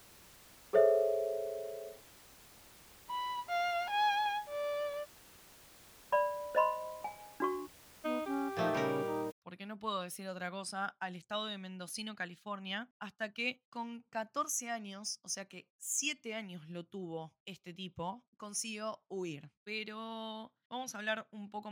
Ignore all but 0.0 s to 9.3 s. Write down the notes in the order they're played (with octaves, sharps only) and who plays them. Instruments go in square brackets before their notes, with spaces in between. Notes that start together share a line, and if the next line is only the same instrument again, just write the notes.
[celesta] G#4 A4 C5 C#5 E5
[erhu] B5
F5
G#5
D5
[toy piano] D5 B5
C5 D#5 B5 C6
G#5
D4 F#4 C#6
[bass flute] B3 [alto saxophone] D#4
[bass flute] C#4 [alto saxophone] G4
[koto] A#2 A3 D#4 [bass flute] F3
[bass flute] C#3 [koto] G3 A#4
[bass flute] D#4